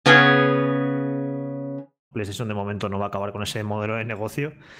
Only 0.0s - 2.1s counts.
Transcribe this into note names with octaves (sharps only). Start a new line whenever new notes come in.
C#3 B3 C#4 D4 G#4